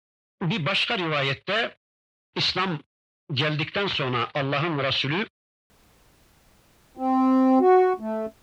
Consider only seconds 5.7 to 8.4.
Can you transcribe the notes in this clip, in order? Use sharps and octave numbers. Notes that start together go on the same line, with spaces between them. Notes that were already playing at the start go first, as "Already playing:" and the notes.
C4
F#4
A3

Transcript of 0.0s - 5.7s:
bir başka rivayette İslam geldikten sonra Allah'ın Resulü